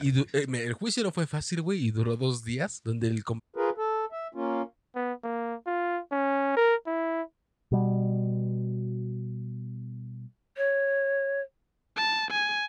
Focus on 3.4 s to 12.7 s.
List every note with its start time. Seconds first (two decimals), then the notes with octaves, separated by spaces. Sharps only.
3.56 F4 G#4 A#4 B4
3.78 A4
4.12 E5
4.35 A#3 C#4 F4
4.96 B3
5.24 A#3
5.67 F4
6.12 C#4
6.57 A#4
6.87 E4
7.72 B2 G3
10.57 C#5
11.96 A5
12.31 G#5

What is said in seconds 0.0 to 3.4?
y eh, el juicio no fue fácil, güey, y duró dos días, donde el